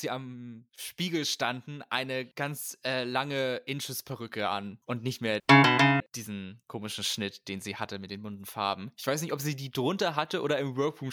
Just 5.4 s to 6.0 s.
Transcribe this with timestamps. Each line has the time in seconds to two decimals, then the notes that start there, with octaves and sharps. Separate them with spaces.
5.49 C#3
5.64 B2
5.79 C#3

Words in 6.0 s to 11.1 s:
diesen komischen Schnitt, den sie hatte mit den bunten Farben. Ich weiß nicht, ob sie die drunter hatte oder im Workroom